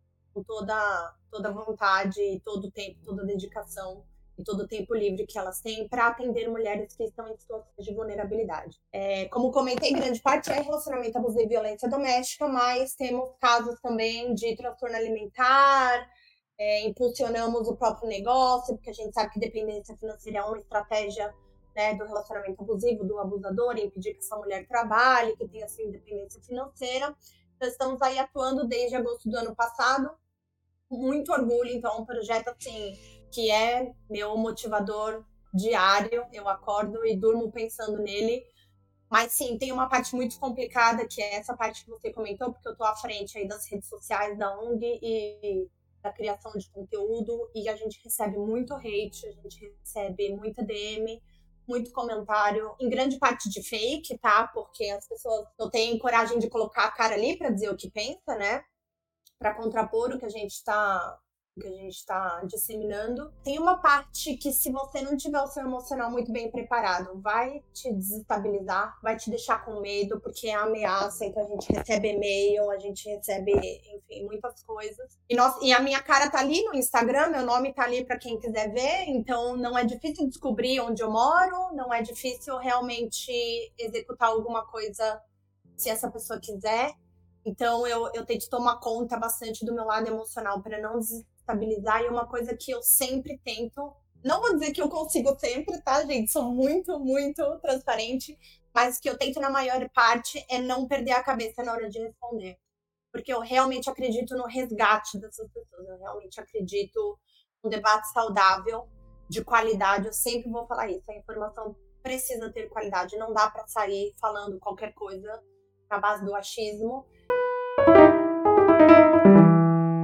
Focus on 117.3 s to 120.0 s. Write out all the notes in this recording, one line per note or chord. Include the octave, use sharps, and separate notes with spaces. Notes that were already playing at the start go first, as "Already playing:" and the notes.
Already playing: B4
C#5
E4
D#4 G4
E4
G#4
G4
E4
D#4
E4
D#4
E4
G3
E3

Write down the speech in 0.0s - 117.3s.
com toda, toda vontade, todo o tempo, toda dedicação e todo o tempo livre que elas têm para atender mulheres que estão em situações de vulnerabilidade. É, como comentei, grande parte é relacionamento abusivo e violência doméstica, mas temos casos também de transtorno alimentar, é, impulsionamos o próprio negócio, porque a gente sabe que dependência financeira é uma estratégia né, do relacionamento abusivo, do abusador, impedir que essa mulher trabalhe, que tenha sua independência financeira. Então, estamos aí atuando desde agosto do ano passado, com muito orgulho. Então, é um projeto assim que é meu motivador diário. Eu acordo e durmo pensando nele. Mas sim, tem uma parte muito complicada, que é essa parte que você comentou, porque eu estou à frente aí das redes sociais da ONG e da criação de conteúdo, e a gente recebe muito hate, a gente recebe muita DM, muito comentário, em grande parte de fake, tá? Porque as pessoas não têm coragem de colocar a cara ali para dizer o que pensa, né? Para contrapor o que a gente está que a gente está disseminando. Tem uma parte que, se você não tiver o seu emocional muito bem preparado, vai te desestabilizar, vai te deixar com medo, porque é ameaça. Então, a gente recebe e-mail, a gente recebe, enfim, muitas coisas. E, nós, e a minha cara tá ali no Instagram, meu nome tá ali para quem quiser ver. Então, não é difícil descobrir onde eu moro, não é difícil realmente executar alguma coisa se essa pessoa quiser. Então, eu, eu tento tomar conta bastante do meu lado emocional para não estabilizar e é uma coisa que eu sempre tento. Não vou dizer que eu consigo sempre, tá, gente? Sou muito, muito transparente, mas que eu tento na maior parte é não perder a cabeça na hora de responder. Porque eu realmente acredito no resgate dessas pessoas, eu realmente acredito num debate saudável, de qualidade. Eu sempre vou falar isso, a informação precisa ter qualidade, não dá para sair falando qualquer coisa na base do achismo